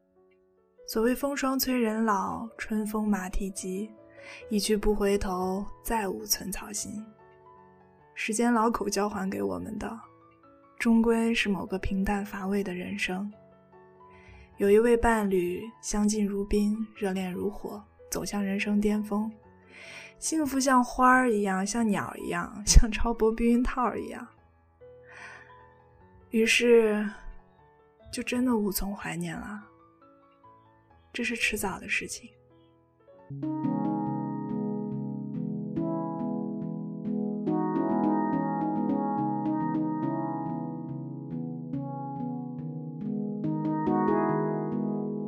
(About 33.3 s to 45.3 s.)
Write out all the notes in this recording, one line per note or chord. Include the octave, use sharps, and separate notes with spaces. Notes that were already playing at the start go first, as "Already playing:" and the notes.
Already playing: C#3
D#4
E3 G#3 B3 C#4
D#4
C#3
E3 G#3 B3
C#3
E3 G#3 B3
E3 C#4 E4
G#3 B3
E3
G#3 B3
E3 D#4 F#4
C#4 E4
G#3 B3
D#4
E3 C#4
D#4
G#3 B3
C#4
C#3 D#4
D#4
E3 B3
D#4
C#3 C#4 E4
E3 B3
C#3
E3 B3
C#3 C#4
E3 B3
D#3
G#3 B3
D#3 D#4
D#4
G#3 B3 D#4 F#4
E4 G#4
D#3
G#3 B3